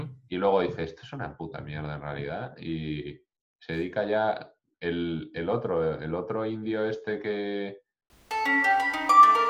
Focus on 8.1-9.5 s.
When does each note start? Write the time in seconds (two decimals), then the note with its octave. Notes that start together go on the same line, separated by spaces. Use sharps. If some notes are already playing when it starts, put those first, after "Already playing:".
8.31 A4
8.45 C#4
8.64 G4
8.80 B5
8.94 D#4
9.09 D6
9.23 A3
9.35 A#4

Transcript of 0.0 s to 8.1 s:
y luego dice, esto es una puta mierda en realidad. Y se dedica ya el, otro, el otro indio este que,